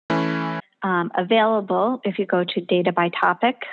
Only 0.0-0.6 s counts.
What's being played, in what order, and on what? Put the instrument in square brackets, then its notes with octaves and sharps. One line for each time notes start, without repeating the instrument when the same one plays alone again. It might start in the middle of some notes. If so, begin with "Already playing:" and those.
[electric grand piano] E3 A3 C#4 E4